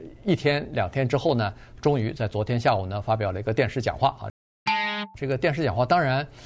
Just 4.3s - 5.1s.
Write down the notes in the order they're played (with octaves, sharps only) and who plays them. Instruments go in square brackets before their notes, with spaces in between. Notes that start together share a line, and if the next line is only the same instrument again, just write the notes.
[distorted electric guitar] G#3 [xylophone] A5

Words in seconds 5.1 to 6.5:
这个电视讲话当然